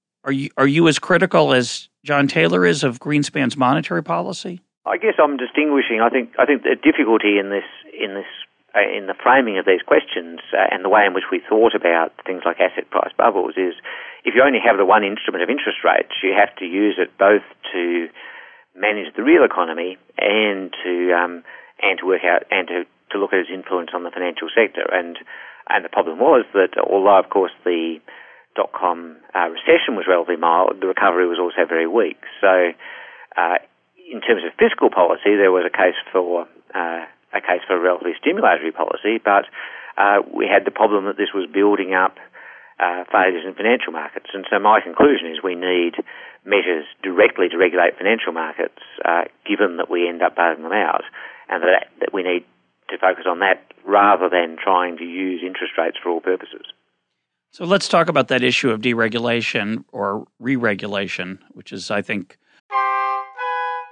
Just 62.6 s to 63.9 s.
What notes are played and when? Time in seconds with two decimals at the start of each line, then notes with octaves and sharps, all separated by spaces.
62.71 G4 C5 C6
63.38 B4 G#5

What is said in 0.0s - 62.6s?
Are you are you as critical as John Taylor is of Greenspan's monetary policy? I guess I'm distinguishing. I think I think the difficulty in this in this uh, in the framing of these questions uh, and the way in which we thought about things like asset price bubbles is if you only have the one instrument of interest rates, you have to use it both to manage the real economy and to um, and to work out and to, to look at its influence on the financial sector. And and the problem was that although of course the dot com uh, recession was relatively mild, the recovery was also very weak. So uh, in terms of fiscal policy, there was a case for uh, a case for a relatively stimulatory policy, but uh, we had the problem that this was building up uh, failures in financial markets. And so my conclusion is we need measures directly to regulate financial markets, uh, given that we end up bailing them out, and that, that we need to focus on that rather than trying to use interest rates for all purposes. So let's talk about that issue of deregulation or re-regulation, which is, I think,